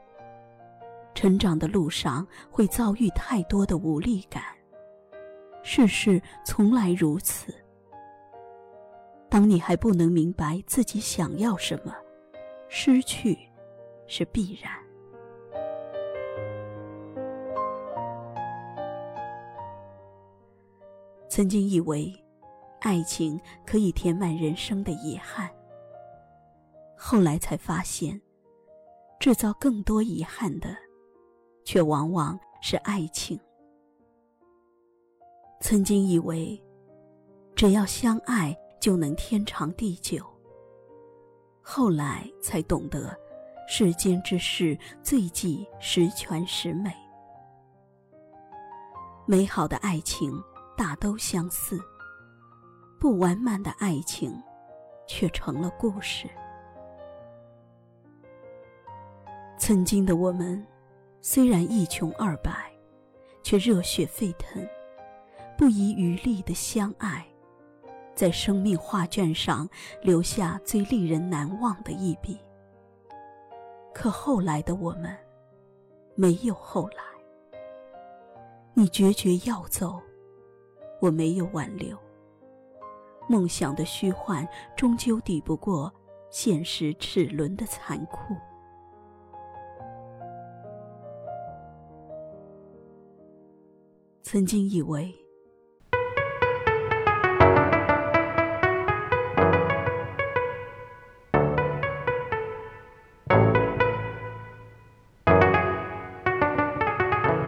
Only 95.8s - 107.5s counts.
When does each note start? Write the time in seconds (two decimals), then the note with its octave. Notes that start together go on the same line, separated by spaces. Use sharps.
95.93 B4
96.17 C#5
96.42 B4
96.67 A4
96.91 A4
97.07 G#4
97.24 F#4
97.40 F#2 C#3 F#3 E4
97.56 D4
97.73 E4
97.89 D4
98.14 E4
98.38 E4
98.63 F#4
98.88 G#4
99.12 B4
99.37 F#2 E3 G#4
99.53 B4
99.70 C#5
99.86 B4
100.19 C#5
100.36 B4
101.34 D2 D3 F#3 A4
101.58 B4
101.83 C#5
102.07 B4
102.32 A4
103.30 A1 A2 F#3 C#5
103.55 B4
103.80 B4
105.27 F#2 E3 G#4
105.41 F#4
105.54 G#4
106.26 F#4
106.42 D4
106.58 D4
106.81 A4
106.87 G#4
107.00 F#4
107.12 G#4
107.24 C#3 E3 A4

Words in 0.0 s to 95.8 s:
成长的路上会遭遇太多的无力感，世事从来如此。当你还不能明白自己想要什么，失去是必然。曾经以为，爱情可以填满人生的遗憾，后来才发现，制造更多遗憾的，却往往是爱情。曾经以为，只要相爱。就能天长地久。后来才懂得，世间之事最忌十全十美。美好的爱情大都相似，不完满的爱情却成了故事。曾经的我们，虽然一穷二白，却热血沸腾，不遗余力的相爱。在生命画卷上留下最令人难忘的一笔。可后来的我们，没有后来。你决绝要走，我没有挽留。梦想的虚幻，终究抵不过现实齿轮的残酷。曾经以为。